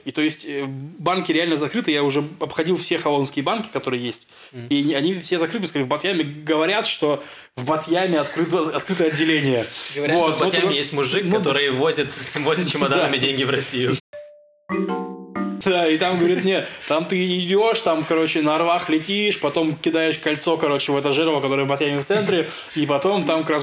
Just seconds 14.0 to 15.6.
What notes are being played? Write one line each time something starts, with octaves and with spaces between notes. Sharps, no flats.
D5
F#3 G3 E4 F#4 G4
C4 A#4 F#5 A5 C6
G3 A#3 D4 D#4 F4